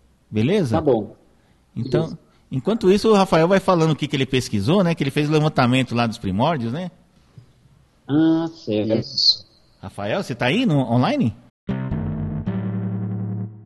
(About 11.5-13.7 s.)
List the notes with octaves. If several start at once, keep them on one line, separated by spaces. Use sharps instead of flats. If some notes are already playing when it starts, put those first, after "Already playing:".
C3 G3
G1 F#2 D#3 A3
A2 F#3 G3